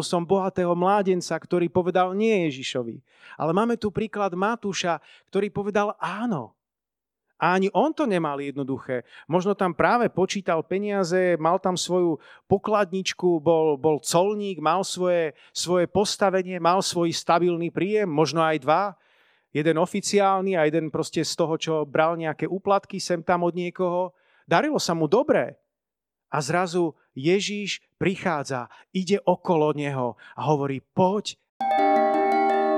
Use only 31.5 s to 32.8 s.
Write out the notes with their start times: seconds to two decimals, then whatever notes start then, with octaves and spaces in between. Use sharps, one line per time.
31.60 A#3 G5
31.71 D#5
31.78 D4 G4 F5
31.96 A#3 F5
32.14 D#4 G4 G5
32.32 A#3 F5
32.49 D#4 G4 D#5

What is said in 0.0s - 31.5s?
som bohatého mládenca, ktorý povedal nie Ježišovi. Ale máme tu príklad Matúša, ktorý povedal áno. A ani on to nemal jednoduché. Možno tam práve počítal peniaze, mal tam svoju pokladničku, bol, bol colník, mal svoje, svoje postavenie, mal svoj stabilný príjem, možno aj dva. Jeden oficiálny a jeden proste z toho, čo bral nejaké úplatky sem tam od niekoho. Darilo sa mu dobre. A zrazu Ježíš prichádza, ide okolo neho a hovorí, poď